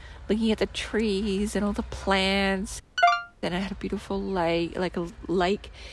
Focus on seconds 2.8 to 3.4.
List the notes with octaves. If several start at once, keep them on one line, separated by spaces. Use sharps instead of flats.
F5 D6 F6 F#6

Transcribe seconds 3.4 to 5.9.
And I had a beautiful lake, like a lake.